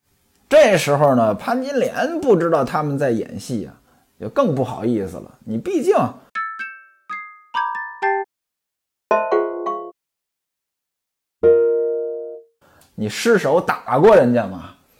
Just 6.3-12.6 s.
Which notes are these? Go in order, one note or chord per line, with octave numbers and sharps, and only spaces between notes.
E6 G#6 A6 C#7
G6 C#7 E7
D#6 G#6 C7
A#5 B5 D6 G6 G#6
A6
G4 G5 A5 G6 A6 C7
A#4 C5 D#5 E5 A5 C6
F4 G#4 B4 C5 F#5 C#6
F5 C#6
F4 A#4 D#5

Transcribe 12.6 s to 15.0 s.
你失手打过人家嘛，